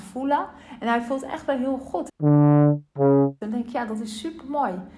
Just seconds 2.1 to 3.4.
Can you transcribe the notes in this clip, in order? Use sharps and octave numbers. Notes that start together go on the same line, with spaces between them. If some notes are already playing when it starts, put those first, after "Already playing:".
D3
C#3